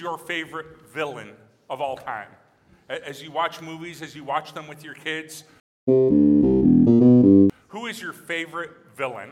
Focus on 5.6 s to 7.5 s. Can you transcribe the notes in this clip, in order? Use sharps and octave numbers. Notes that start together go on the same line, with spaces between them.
C3
D2
C2
E1
A#2
B2
G2